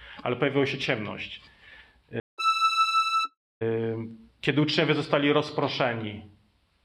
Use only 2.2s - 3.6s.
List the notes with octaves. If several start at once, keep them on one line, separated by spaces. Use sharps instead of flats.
E6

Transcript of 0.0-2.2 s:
Ale pojawiła się ciemność.